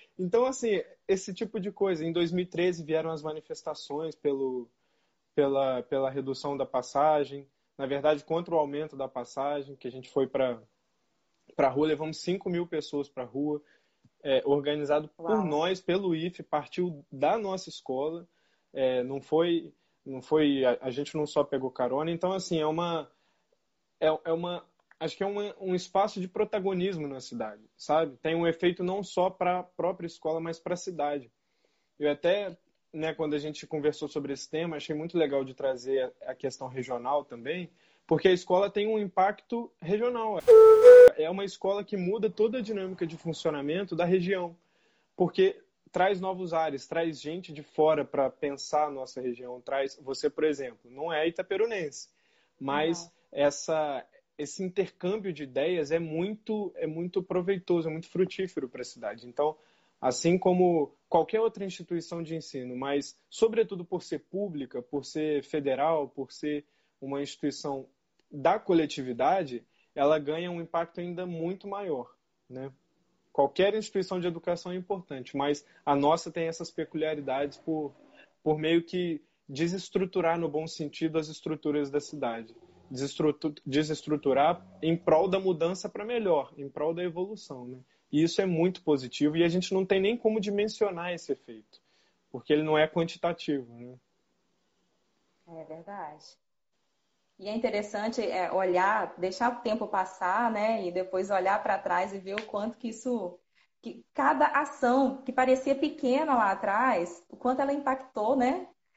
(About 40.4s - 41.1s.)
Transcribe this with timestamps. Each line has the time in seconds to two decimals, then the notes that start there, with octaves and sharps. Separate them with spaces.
40.48 B4
40.51 A4
40.83 B4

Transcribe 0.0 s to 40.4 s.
Então, assim, esse tipo de coisa. Em 2013 vieram as manifestações pelo, pela, pela redução da passagem, na verdade, contra o aumento da passagem, que a gente foi para a rua, levamos 5 mil pessoas para a rua, é, organizado Uau. por nós, pelo IFE, partiu da nossa escola, é, não foi, não foi, a, a, gente não só pegou carona, então, assim, é uma, é, é uma acho que é um, um espaço de protagonismo na cidade, sabe? Tem um efeito não só para a própria escola, mas para a cidade. Eu até, né, quando a gente conversou sobre esse tema, achei muito legal de trazer a questão regional também, porque a escola tem um impacto regional.